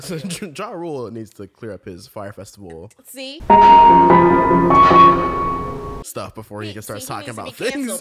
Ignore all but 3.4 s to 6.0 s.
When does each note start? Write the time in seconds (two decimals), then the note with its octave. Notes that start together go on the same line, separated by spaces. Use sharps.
3.50 G#3 A#5
3.69 F#2
3.89 F3
4.10 F3 B5
4.30 F#2
4.50 F3
4.70 F#2 C#6
4.90 F3 C#6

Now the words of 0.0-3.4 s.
So ja Rule needs to clear up his Fyre Festival see?